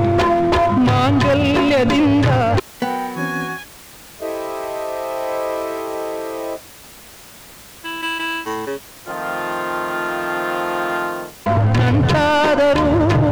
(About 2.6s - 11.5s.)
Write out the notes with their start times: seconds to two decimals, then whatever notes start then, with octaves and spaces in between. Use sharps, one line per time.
2.82 F#3 B3 A#4 F#5 G5
3.16 E3 C4 C#4 F#4 G#5
4.21 E4 G4 A4 C5 D#5 E5
7.84 E4
8.02 E4
8.19 E4
8.45 A2
8.66 C#3
9.07 D#3 F3 A3 C4 F4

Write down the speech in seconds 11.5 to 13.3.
ನಂಟಾದರೂ